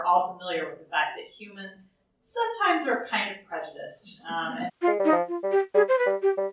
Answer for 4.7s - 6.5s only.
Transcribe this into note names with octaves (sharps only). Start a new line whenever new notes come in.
F4
G#3
G3 D#4
F3
F4
G3
G4
G3 G#4
C5
B4
G3
G4
G3